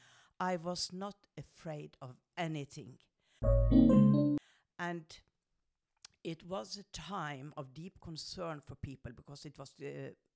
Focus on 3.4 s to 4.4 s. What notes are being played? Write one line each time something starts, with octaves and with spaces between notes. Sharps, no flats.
G1 A2 C#5 D#5
D3 A#3 C4 D#4
C#3 G#3 C5
D4